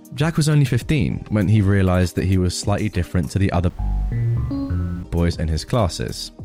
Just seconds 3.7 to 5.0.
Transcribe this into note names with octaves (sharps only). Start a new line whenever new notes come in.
G1
A#2
C#2
C#4
F2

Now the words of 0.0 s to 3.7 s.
Jack was only 15 when he realised that he was slightly different to the other